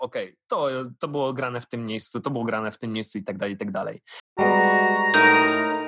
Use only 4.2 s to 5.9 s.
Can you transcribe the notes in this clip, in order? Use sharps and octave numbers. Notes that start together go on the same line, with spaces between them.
G3 G#3 B3 F#4 A#5
A2 D#4 A#4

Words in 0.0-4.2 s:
ok, to, to było grane w tym miejscu, to było grane w tym miejscu i tak dalej, i tak dalej.